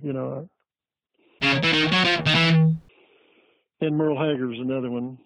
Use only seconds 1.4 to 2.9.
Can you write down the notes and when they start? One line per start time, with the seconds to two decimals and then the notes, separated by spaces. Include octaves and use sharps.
1.42 C#3
1.63 E3
1.73 D#3
1.92 F#3
2.04 F3
2.26 D#3
2.35 E3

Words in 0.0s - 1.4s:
You know,